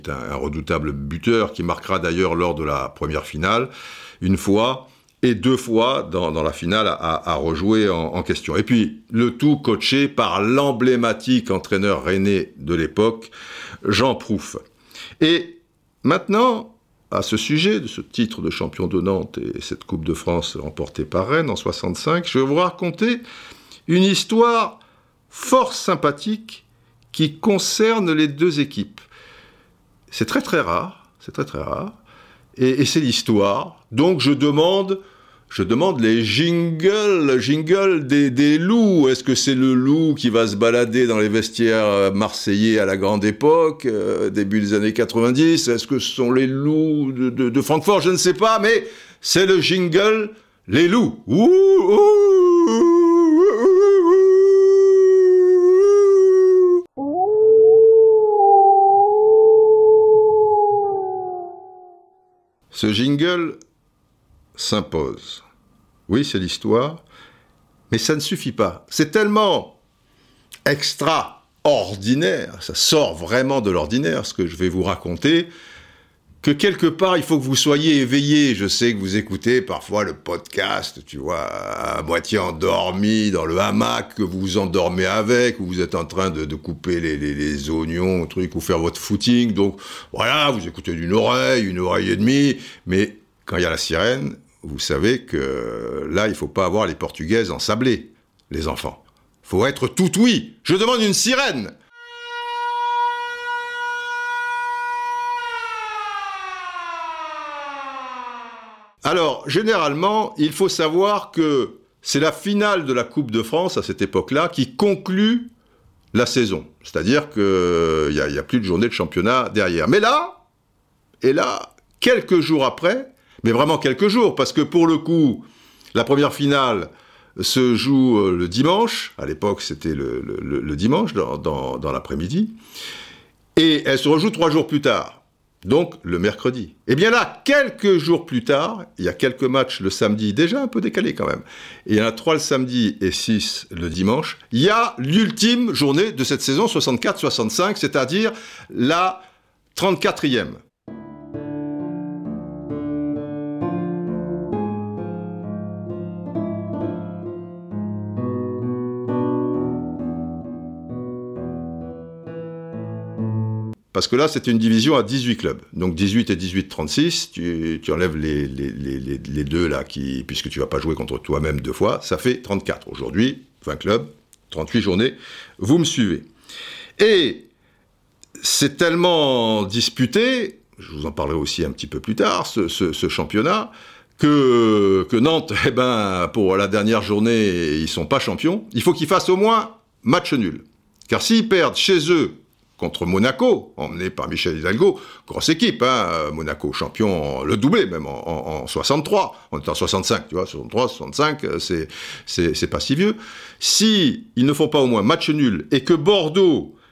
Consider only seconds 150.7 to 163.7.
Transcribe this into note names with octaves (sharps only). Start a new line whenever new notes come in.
D2 E4
D3 E4
F3
D2
D3
D3
F3 F4
D2
G#2 G#4
F3
G#2
F3
D4
G#2 E4
D4
F3 E4
F3
G#2
B2
B2
B2 D4
E2
E2
E2
B2
E2
E3
E3
A2
A2